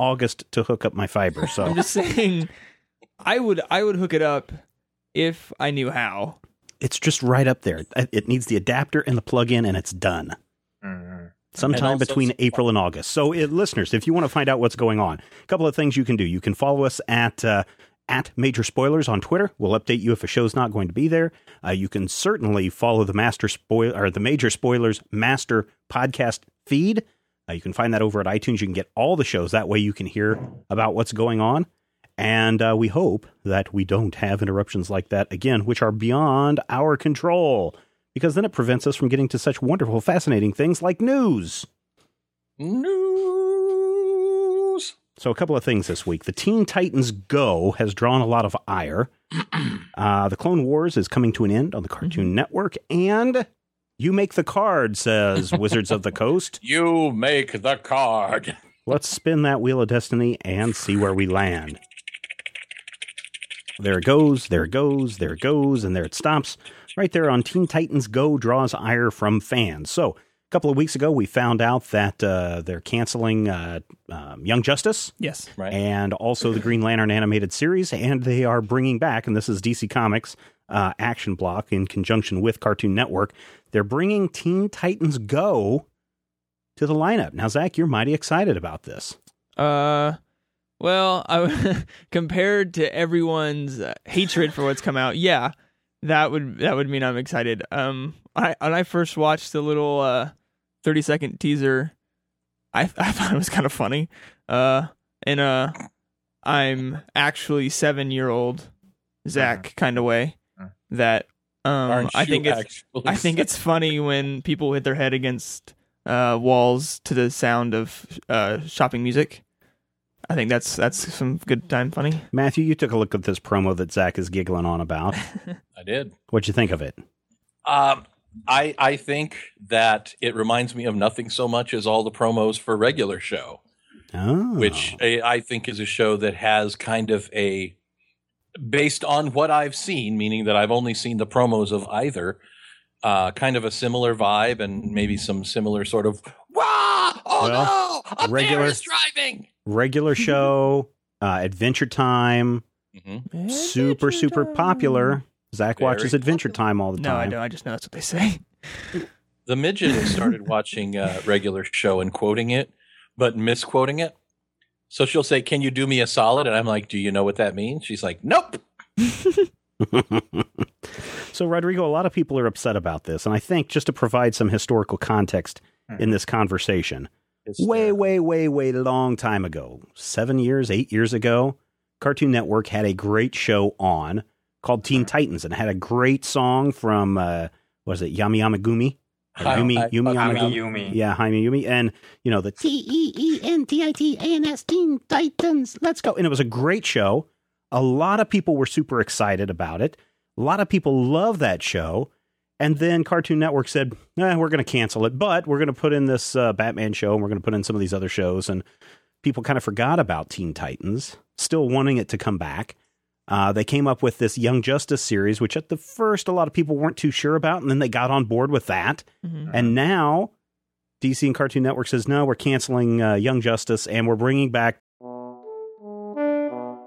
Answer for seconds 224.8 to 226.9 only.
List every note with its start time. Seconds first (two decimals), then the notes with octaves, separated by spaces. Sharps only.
225.01 B2
225.45 A4
225.81 G#3
226.15 D4
226.50 B2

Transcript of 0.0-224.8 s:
August to hook up my fiber. So I'm just saying, I would I would hook it up if I knew how. it's just right up there. It needs the adapter and the plug-in, and it's done. Mhm. Sometime between April and August. So, it, listeners, if you want to find out what's going on, a couple of things you can do. You can follow us at uh, at Major Spoilers on Twitter. We'll update you if a show's not going to be there. Uh, you can certainly follow the Master Spoil or the Major Spoilers Master Podcast feed. Uh, you can find that over at iTunes. You can get all the shows that way. You can hear about what's going on. And uh, we hope that we don't have interruptions like that again, which are beyond our control, because then it prevents us from getting to such wonderful, fascinating things like news. News. So, a couple of things this week. The Teen Titans Go has drawn a lot of ire. uh, the Clone Wars is coming to an end on the Cartoon Network, and you make the card, says Wizards of the Coast. You make the card. Let's spin that wheel of destiny and see where we land. There it goes, there it goes, there it goes, and there it stops. Right there on Teen Titans Go draws ire from fans. So, a couple of weeks ago, we found out that uh, they're canceling uh, um, Young Justice Yes. Right. and also the Green Lantern animated series, and they are bringing back, and this is DC Comics uh, Action Block in conjunction with Cartoon Network. They're bringing Teen Titans Go to the lineup. Now, Zach, you're mighty excited about this. Uh, well, I compared to everyone's uh, hatred for what's come out, yeah, that would that would mean I'm excited. Um, I when I first watched the little uh 30 second teaser, I I thought it was kind of funny. Uh, in a I'm actually seven year old Zach kind of way Uh. that um I think it's I think it's funny when people hit their head against uh, walls to the sound of uh, shopping music. I think that's that's some good time funny. Matthew, you took a look at this promo that Zach is giggling on about. I did. What'd you think of it? Um, I I think that it reminds me of nothing so much as all the promos for regular show, Oh, which I, I think is a show that has kind of a based on what I've seen, meaning that I've only seen the promos of either. Uh, kind of a similar vibe and maybe some similar sort of wow oh Well, no a regular- bear is driving regular show, uh, Adventure Time, Mhm. super super popular. Zach Very watches Adventure Time all the time. No, I time. don't. I just know that's what they say. the midget started watching uh, regular show and quoting it but misquoting it So she'll say, "Can you do me a solid?" And I'm like, "Do you know what that means?" She's like, "Nope." so, Rodrigo, a lot of people are upset about this. And I think just to provide some historical context In this conversation, It's way, terrible. way, way, way long time ago, seven years, eight years ago, Cartoon Network had a great show on called. Teen Titans and had a great song from, uh, was it Yami Yamagumi? Yumi, hi- Yumi Hi- Yamagumi? Yumi. Yeah, Jaime Yumi. And, you know, the T E E N T I T A N S Teen Titans. Let's go. And it was a great show. A lot of people were super excited about it. A lot of people love that show. And then Cartoon Network said, eh, we're going to cancel it, but we're going to put in this uh, Batman show and we're going to put in some of these other shows. And people kind of forgot about Teen Titans, still wanting it to come back. Uh, they came up with this Young Justice series, which at the first a lot of people weren't too sure about, and then they got on board with that. Mhm. And now DC and Cartoon Network says, no, we're canceling uh, Young Justice and we're bringing back